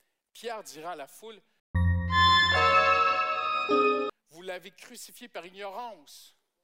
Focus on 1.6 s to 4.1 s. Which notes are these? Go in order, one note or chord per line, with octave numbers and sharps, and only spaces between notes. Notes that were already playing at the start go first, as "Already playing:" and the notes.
F2 A#6
C6 A6
A#4 C#5 D#5 F#5 E6
D#6
C4 D4 G#4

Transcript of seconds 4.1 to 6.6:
Vous l'avez crucifié par ignorance.